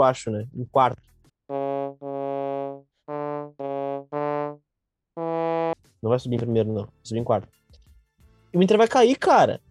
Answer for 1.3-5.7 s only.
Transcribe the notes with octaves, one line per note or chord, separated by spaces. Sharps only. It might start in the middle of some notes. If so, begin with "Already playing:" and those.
C#3
C#3
D3
C#3
D3
E3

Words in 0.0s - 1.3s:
acho, né? Em quarto.